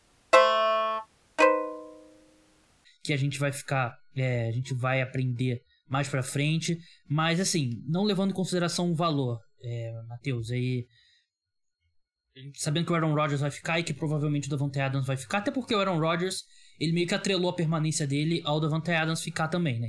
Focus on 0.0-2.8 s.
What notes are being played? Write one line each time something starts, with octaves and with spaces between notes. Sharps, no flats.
A3 C5 E5
D#4 B4 C5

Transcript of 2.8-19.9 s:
que a gente vai ficar, é, a gente vai aprender mais para frente, mas assim, não levando em consideração o valor, é, Matheus, aí sabendo que o Aaron Rodgers vai ficar e que provavelmente o Davante Adams vai ficar, até porque o Aaron Rodgers, ele meio que atrelou a permanência dele ao Davante Adams ficar também, né?